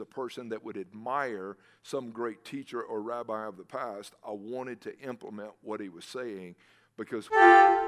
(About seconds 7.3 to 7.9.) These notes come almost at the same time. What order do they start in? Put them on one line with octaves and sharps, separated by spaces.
A4 G4 F4